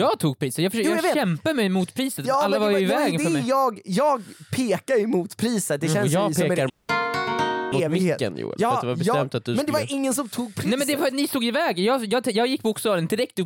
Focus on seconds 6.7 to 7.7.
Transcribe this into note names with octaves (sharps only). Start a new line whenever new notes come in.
A#3 F4
F#4
A#3
D#4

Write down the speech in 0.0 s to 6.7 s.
Jag tog priset, jag, Jo, jag jag, kämpade mig mot priset. Ja, Alla var ju i vägen för mig. Jag, jag pekar ju mot priset, det Mm, känns och jag ju som pekar en